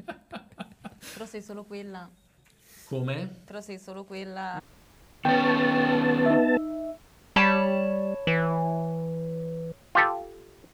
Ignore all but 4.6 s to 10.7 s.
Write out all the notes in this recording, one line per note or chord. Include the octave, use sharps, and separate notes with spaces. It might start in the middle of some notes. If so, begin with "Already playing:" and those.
D#3 B3 C#4 G5 A5
D#4 E5
G3 C#5 A5 B5
E3
F4 G4 A4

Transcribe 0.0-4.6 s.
Però sei solo quella. Com'è? Però sei solo quella.